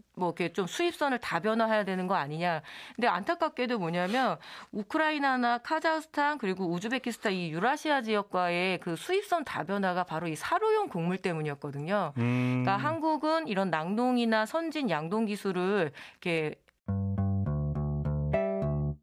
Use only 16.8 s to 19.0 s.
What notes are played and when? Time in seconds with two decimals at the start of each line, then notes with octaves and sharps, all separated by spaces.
16.88 G2
17.18 G2
17.46 D2
17.75 D2
18.05 D2
18.33 G3 E5
18.62 D2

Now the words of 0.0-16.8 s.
뭐 이렇게 좀 수입선을 다 변화해야 되는 거 아니냐. 근데 안타깝게도 뭐냐면 우크라이나나 카자흐스탄 그리고 우즈베키스탄 이 유라시아 지역과의 그 수입선 다변화가 바로 이 사료용 곡물 때문이었거든요. 음. 그러니까 한국은 이런 낙농이나 선진 양동 기술을 이렇게